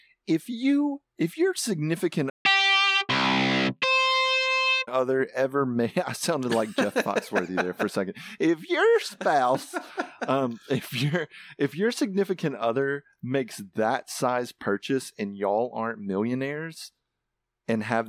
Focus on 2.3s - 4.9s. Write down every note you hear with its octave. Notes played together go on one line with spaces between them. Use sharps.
G4
C2
C5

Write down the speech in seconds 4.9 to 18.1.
other ever may I sounded like Jeff Foxworthy there for a second. If your spouse um if your if your significant other makes that size purchase and y'all aren't millionaires and have